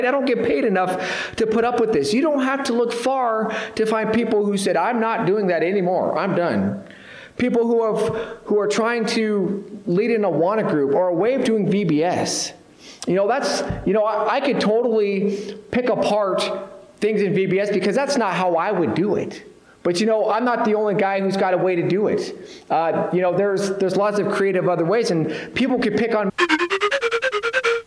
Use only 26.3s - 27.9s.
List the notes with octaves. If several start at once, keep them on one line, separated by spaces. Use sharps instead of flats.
F4
D#4
F4
G4
G#4
C#5
A#4
A#4
C5
G#4
A#4
C5
A#4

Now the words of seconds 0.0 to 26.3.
I don't get paid enough to put up with this. You don't have to look far to find people who said, I'm not doing that anymore. I'm done. People who, have, who are trying to lead in Awana group or a way of doing VBS. You know, that's, you know, I, I could totally pick apart things in VBS because that's not how I would do it. But you know, I'm not the only guy who's got a way to do it. Uh, you know, there's there's lots of creative other ways, and people can pick on